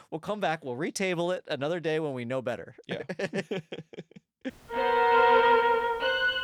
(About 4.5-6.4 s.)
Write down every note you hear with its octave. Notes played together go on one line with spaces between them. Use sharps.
B3 A#4 C5
C5 F#6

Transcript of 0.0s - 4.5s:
We'll come back. We'll retable it another day when we know better. Yeah.